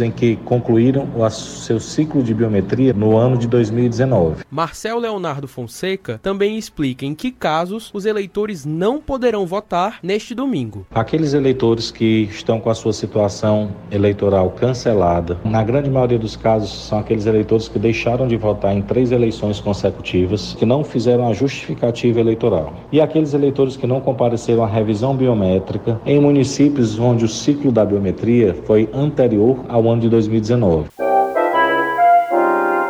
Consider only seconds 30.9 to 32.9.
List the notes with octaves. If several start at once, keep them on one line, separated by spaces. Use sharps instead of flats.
C2 C3 G4 C#5 G5
D#4 F4 A4 B4 C5 E5
C#2 E4
F5
G3 G#3 C4 C#4 D#4 F4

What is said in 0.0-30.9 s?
em que concluíram o seu ciclo de biometria no ano de 2019. Marcel Leonardo Fonseca também explica em que casos os eleitores não poderão votar neste domingo. Aqueles eleitores que estão com a sua situação eleitoral cancelada, na grande maioria dos casos são aqueles eleitores que deixaram de votar em três eleições consecutivas, que não fizeram a justificativa eleitoral. E aqueles eleitores que não compareceram à revisão biométrica em municípios onde o ciclo da biometria foi anterior ao ano de 2019.